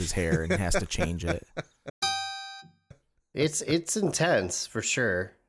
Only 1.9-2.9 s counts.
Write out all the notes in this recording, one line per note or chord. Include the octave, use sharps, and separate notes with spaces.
G5 D#6